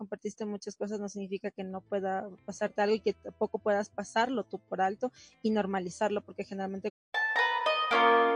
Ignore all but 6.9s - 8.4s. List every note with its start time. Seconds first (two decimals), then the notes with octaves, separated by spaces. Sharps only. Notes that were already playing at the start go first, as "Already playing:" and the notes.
7.14 A5
7.36 B4 A#5
7.66 D#5
7.91 A#3 C#4 F4 A#4